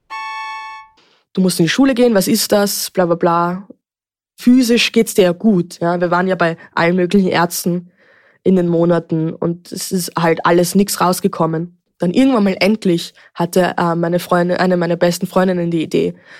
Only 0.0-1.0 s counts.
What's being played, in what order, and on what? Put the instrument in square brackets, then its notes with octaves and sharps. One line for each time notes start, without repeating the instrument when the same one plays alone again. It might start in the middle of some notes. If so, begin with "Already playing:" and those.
[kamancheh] A5 C#6